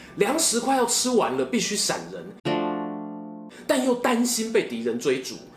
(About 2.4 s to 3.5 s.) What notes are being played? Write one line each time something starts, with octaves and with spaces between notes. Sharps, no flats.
F3 A3 D4 F#4